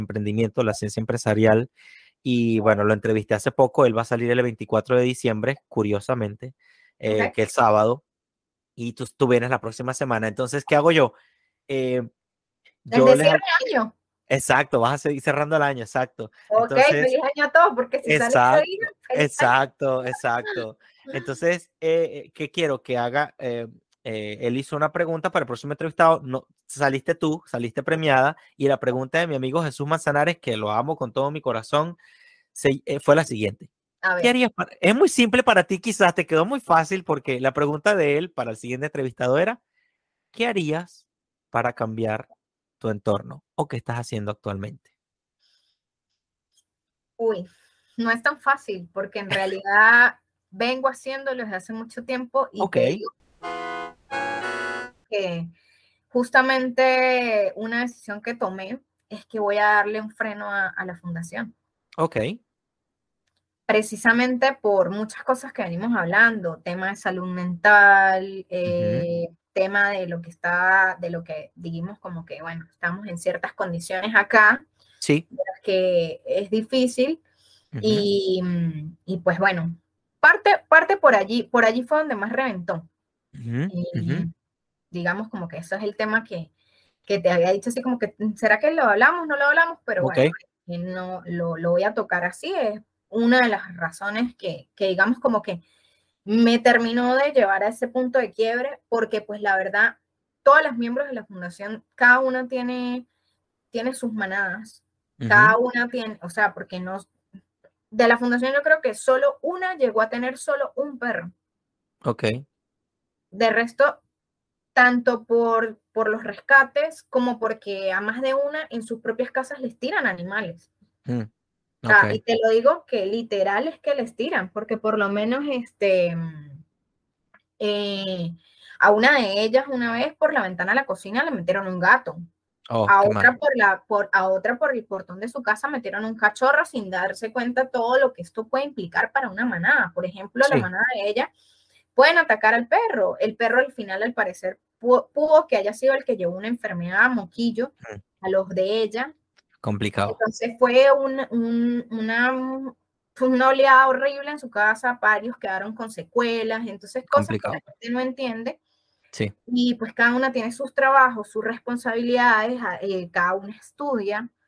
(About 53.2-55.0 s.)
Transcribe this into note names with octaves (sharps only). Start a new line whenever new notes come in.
E3 B3 F4 G#4 B4
G2 A#2 E3 C#5 G#5
A#2 B3 C#4 F#4 G#4 E5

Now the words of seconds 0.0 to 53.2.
emprendimiento, la ciencia empresarial. Y bueno, lo entrevisté hace poco. Él va a salir el 24 de diciembre, curiosamente, eh, que es sábado. Y tú, tú vienes la próxima semana. Entonces, ¿qué hago yo? Eh, yo el año. Exacto, vas a seguir cerrando el año, exacto. Ok, feliz año a todos, porque si exacto, sale Exacto, exacto. Entonces, eh, eh, ¿qué quiero? Que haga, eh, él hizo una pregunta para el próximo entrevistado, no, saliste tú, saliste premiada, y la pregunta de mi amigo Jesús Manzanares, que lo amo con todo mi corazón, fue la siguiente. ¿Qué harías es muy simple para ti, quizás te quedó muy fácil, porque la pregunta de él para el siguiente entrevistado era, ¿qué harías para cambiar tu entorno o qué estás haciendo actualmente? Uy, no es tan fácil porque en realidad vengo haciéndolo desde hace mucho tiempo y creo